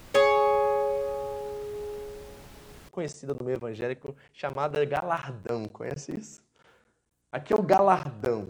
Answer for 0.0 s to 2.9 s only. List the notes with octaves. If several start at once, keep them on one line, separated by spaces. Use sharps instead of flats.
G#4 C#5